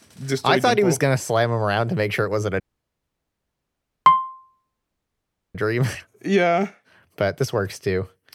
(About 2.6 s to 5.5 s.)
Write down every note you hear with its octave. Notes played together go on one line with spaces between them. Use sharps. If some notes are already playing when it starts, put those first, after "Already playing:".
C6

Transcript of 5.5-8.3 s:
dream, Yeah. but this works too.